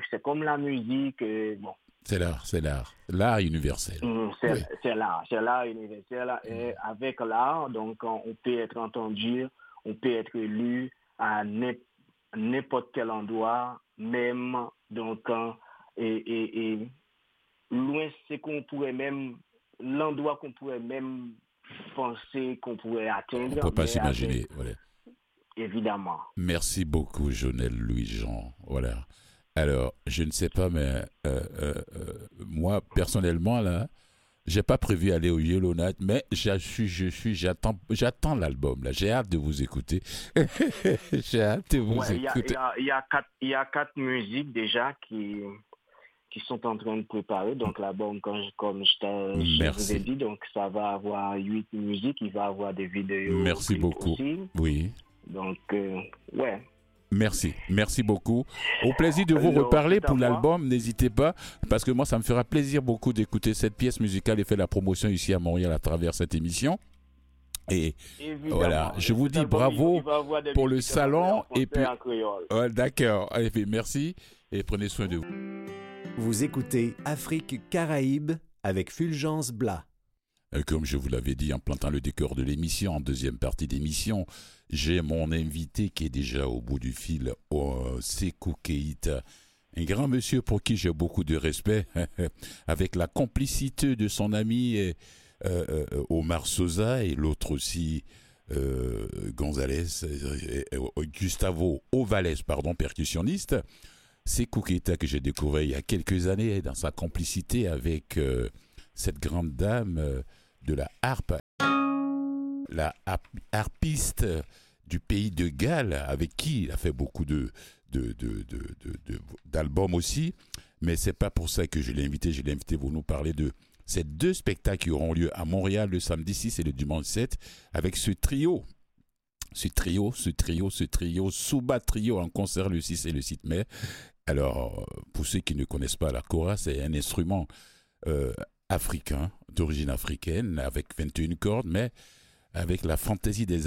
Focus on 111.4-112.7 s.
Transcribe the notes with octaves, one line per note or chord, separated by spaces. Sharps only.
C#4 D#5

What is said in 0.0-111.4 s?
C'est comme la musique. Euh, bon. C'est l'art, c'est l'art. L'art universel. Mm, c'est l'art, c'est l'art universel. Et avec l'art, donc, on peut être entendu on peut être lu à n'importe quel endroit, même donc et, et, loin c'est qu'on pourrait même l'endroit qu'on pourrait même penser qu'on pourrait atteindre. On ne peut pas s'imaginer, voilà. Évidemment. Merci beaucoup, Jonel Louis-Jean. Voilà. Alors, je ne sais pas, mais euh, euh, euh, moi, personnellement, là, j'ai pas prévu aller au Yellow Night, mais je suis, je suis, j'attends, j'attends l'album là. J'ai hâte de vous écouter. j'ai hâte de vous écouter. Il y, a, quatre, il y a quatre musiques déjà qui qui sont en train de préparer. Donc l'album, comme je, comme je, vous ai dit, donc ça va avoir huit musiques. Il va avoir des vidéos. Merci beaucoup. Oui. Donc euh, ouais. Merci, merci beaucoup. Au plaisir de vous reparler pour l'album, n'hésitez pas, parce que moi, ça me fera plaisir beaucoup d'écouter cette pièce musicale et faire la promotion ici à Montréal à travers cette émission. Et voilà, je vous dis bravo pour le salon et puis d'accord. Merci et prenez soin de vous. Vous écoutez Afrique Caraïbes avec Fulgence Blas. Euh, comme je vous l'avais dit en plantant le décor de l'émission, en deuxième partie d'émission, j'ai mon invité qui est déjà au bout du fil, Sekou Keita. Un grand monsieur pour qui j'ai beaucoup de respect, avec la complicité de son ami euh, euh, Omar Sosa et l'autre aussi, González, Gustavo Ovales, pardon, percussionniste. Sekou Keita que j'ai découvert il y a quelques années dans sa complicité avec cette grande dame euh, de la harpe,